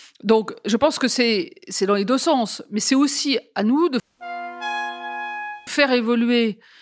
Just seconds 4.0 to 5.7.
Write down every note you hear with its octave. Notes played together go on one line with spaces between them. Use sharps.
B3 F4 F5
G#5
G#5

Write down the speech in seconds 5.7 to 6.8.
faire évoluer